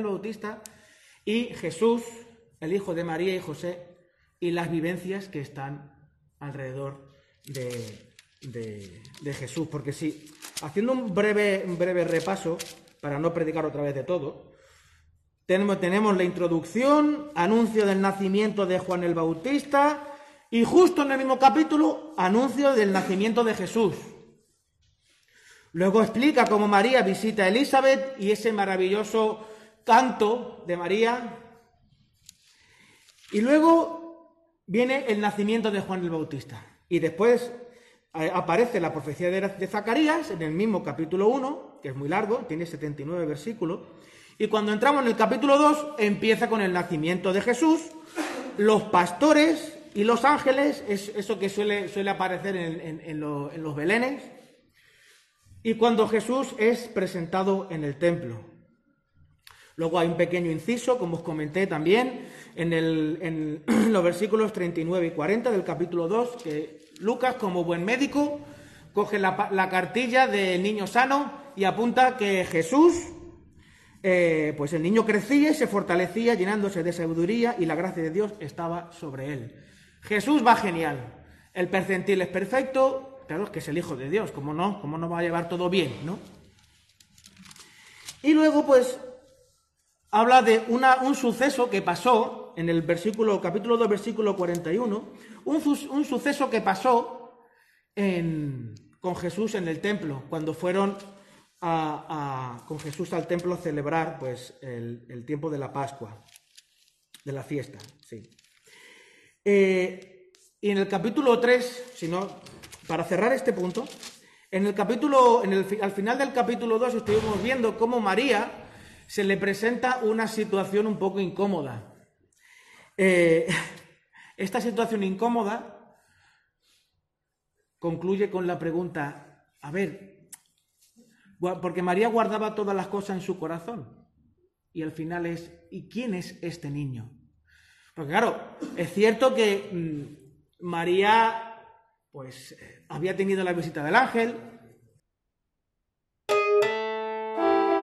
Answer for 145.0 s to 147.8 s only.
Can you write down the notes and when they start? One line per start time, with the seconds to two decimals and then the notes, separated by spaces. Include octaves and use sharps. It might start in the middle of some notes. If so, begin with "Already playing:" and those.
146.29 G#4 D#5
146.62 A3
147.37 E4 G4